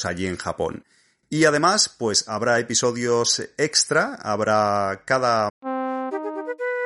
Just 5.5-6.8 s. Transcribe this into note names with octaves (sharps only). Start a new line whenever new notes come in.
C4
D#4 G4
G#4
G4
B4
B4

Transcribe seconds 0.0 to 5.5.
allí en Japón. Y además, pues habrá episodios extra, habrá cada